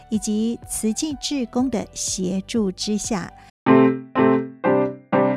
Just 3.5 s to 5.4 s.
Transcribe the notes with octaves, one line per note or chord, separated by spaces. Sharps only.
C3 A3 C4
C3 A3 C4
C3 G3 D4 G4 C5
C3 G3 D4 G4 C5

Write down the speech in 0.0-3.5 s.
以及慈济志工的协助之下，